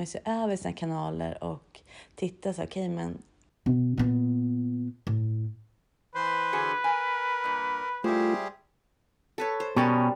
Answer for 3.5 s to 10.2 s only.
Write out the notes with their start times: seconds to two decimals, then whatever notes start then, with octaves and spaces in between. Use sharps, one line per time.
3.66 B2
3.98 A#2 B3
5.07 A2
6.15 E3 B4 C5 C6
6.53 D3 F#4 G#4
6.84 A#4 G#5
7.44 G2 A#2
8.04 G3 A3 E4 F4 G4 G#4 C5
9.38 A4 B4 C#5
9.60 C5
9.76 B2 G3 C#4 A#4 A5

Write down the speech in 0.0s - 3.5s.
man se över sina kanaler och titta så okej okay, men